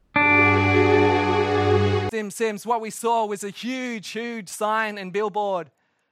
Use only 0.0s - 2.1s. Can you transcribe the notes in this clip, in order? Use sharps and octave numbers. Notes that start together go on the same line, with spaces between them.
G2 D4 F#4 G#4